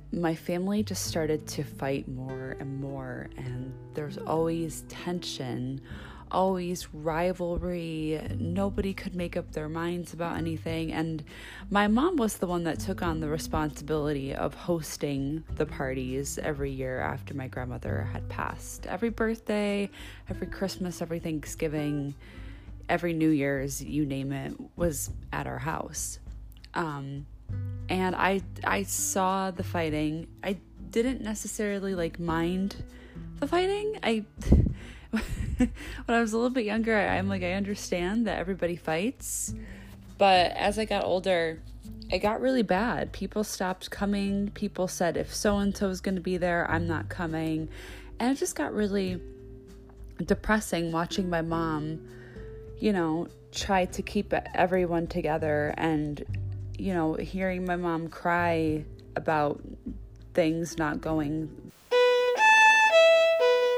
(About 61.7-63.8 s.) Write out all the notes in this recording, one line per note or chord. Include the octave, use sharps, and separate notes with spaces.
B4
A5
E5
B4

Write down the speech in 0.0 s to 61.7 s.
My family just started to fight more and more, and there's always tension, always rivalry. Nobody could make up their minds about anything. And my mom was the one that took on the responsibility of hosting the parties every year after my grandmother had passed. Every birthday, every Christmas, every Thanksgiving every New Year's, you name it, was at our house. Um, and I I saw the fighting. I didn't necessarily like mind the fighting. I when I was a little bit younger, I, I'm like I understand that everybody fights, but as I got older, it got really bad. People stopped coming. People said if so and so is going to be there, I'm not coming, and it just got really depressing watching my mom you know, try to keep everyone together and, you know, hearing my mom cry about things not going